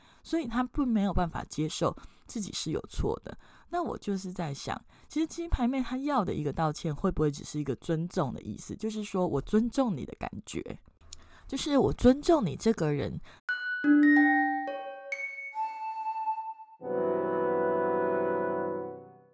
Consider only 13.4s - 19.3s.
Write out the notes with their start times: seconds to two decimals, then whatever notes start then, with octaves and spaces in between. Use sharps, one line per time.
13.49 F#6
13.84 D4
14.03 A#6
14.17 G5
14.68 C#5
15.12 C#7
15.54 A5
16.83 G2 C3 E3 F#3 B3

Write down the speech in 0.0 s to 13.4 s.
所以他并没有办法接受自己是有错的。那我就是在想，其实金牌妹她要的一个道歉，会不会只是一个尊重的意思？就是说我尊重你的感觉，就是我尊重你这个人